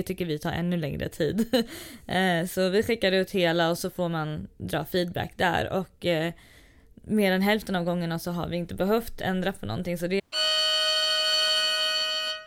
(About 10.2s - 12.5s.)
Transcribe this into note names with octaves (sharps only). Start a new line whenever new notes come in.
D#5 F#6